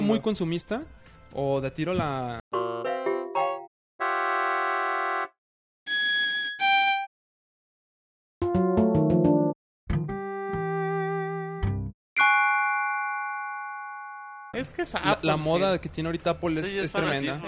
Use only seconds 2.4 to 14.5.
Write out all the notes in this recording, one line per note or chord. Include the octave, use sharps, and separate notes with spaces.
A#2 F#4 C6 C#6
C4 B4 E5 F5
F4 G4 E5
C#5 F5 G5 A#5
F4 G4 C#5 E5 F#5
G#6
G5
F4
F#3
A3
D#3
F3
D4
D#3 F3
G3 G4
E3
C2 G2
G#5 C#6 F#6 C7 D7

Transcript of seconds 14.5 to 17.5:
Es que es la, Apple, la moda sí. que tiene ahorita Apple es, Sí, es es tremenda.